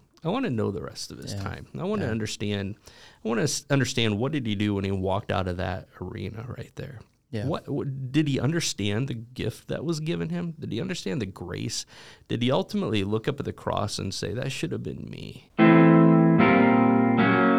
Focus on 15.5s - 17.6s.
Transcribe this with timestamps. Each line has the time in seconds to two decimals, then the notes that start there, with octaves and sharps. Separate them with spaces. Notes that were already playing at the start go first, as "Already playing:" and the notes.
15.59 E3 A3 C4 E4
16.38 A#2 G3 C4 F4 A#4
17.18 F#3 A#3 C#4